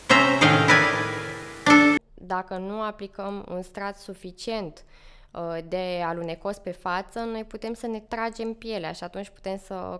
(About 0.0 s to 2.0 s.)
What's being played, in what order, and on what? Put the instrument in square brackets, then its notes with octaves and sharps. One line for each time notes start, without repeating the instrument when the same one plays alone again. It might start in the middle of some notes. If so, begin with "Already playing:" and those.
[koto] C3 C#4 C5 E5 A#5
A2 D#3 G#4 F5 G5
E4 A#4 B4 D5 G#5
D4 A4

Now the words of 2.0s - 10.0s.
dacă nu aplicăm un strat suficient uh, de alunecos pe față, noi putem să ne tragem pielea și atunci putem să